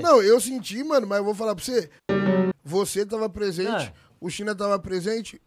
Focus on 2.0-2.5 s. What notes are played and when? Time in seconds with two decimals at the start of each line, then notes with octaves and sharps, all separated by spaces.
2.09 G3
2.26 F#3